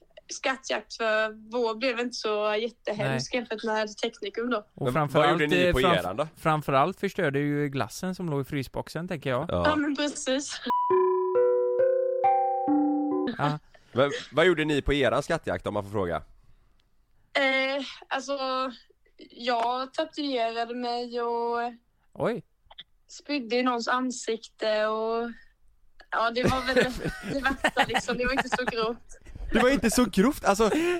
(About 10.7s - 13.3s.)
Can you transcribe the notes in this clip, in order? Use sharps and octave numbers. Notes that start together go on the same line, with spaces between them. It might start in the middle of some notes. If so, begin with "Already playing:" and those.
Already playing: B5
F#4
B4
C5
G5
D4
F#4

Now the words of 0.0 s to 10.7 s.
skattjakt för vår blev inte så jättehemsk jämfört med teknikum då. Och framförallt, vad gjorde ni på framf- eran då? Framförallt förstörde ju glassen som låg i frysboxen tänker jag. Ja, Ja. men precis.